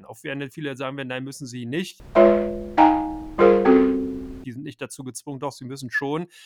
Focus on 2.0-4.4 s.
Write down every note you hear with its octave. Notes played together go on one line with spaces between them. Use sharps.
G#3 F4 B4 C#5 E5
D#4 D#5 F5 G5 G#5 A#5
G3 F4 G#4 A#4 C5 F5
C4 C#4 F#4 A4